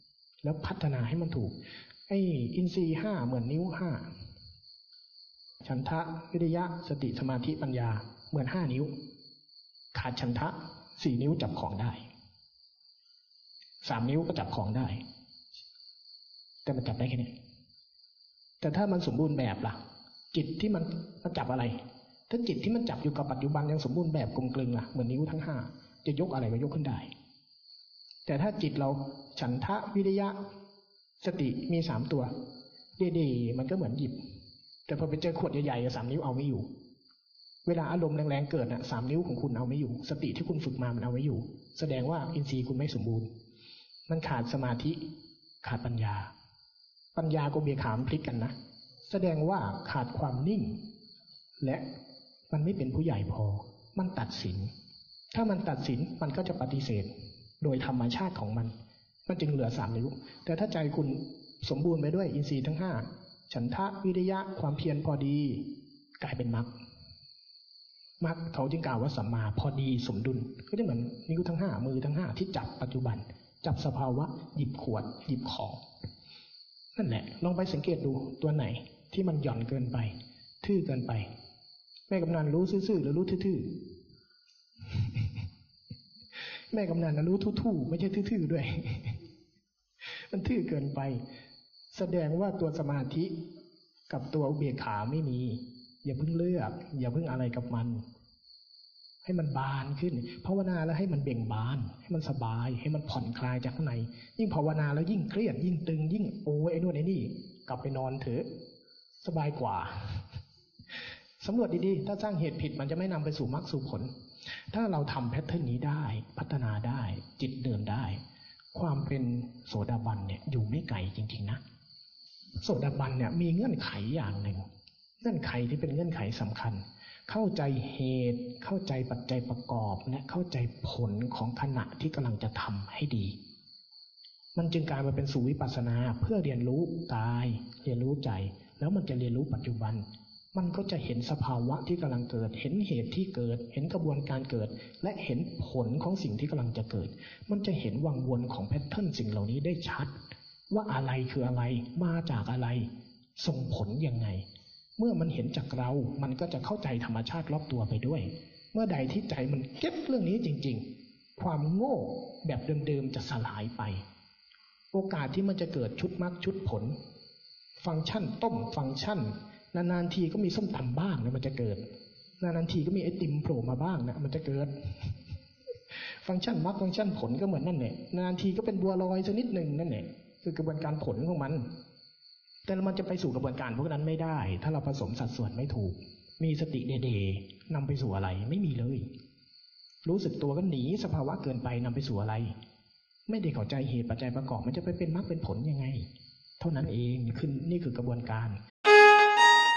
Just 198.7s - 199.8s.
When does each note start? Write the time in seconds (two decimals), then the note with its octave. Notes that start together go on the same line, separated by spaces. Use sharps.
198.85 G#4
199.37 A#5